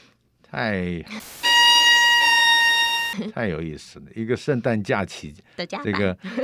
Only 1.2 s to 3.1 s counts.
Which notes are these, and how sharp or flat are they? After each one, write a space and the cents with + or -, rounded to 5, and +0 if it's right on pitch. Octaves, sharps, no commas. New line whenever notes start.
A#5 +35
A#5 -5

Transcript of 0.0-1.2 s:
太